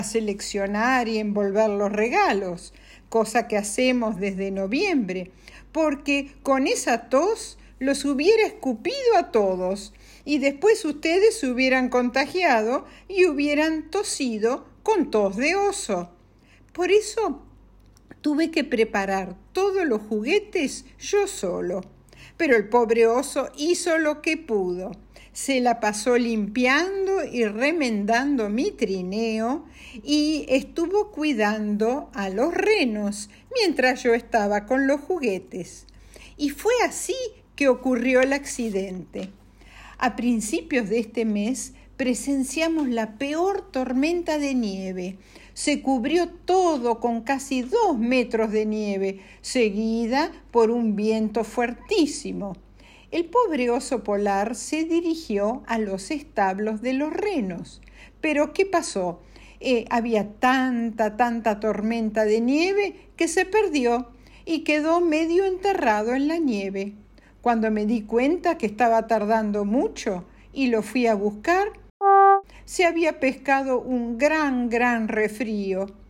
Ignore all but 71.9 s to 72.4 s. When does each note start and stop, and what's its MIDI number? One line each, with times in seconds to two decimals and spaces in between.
72.03 72.35 67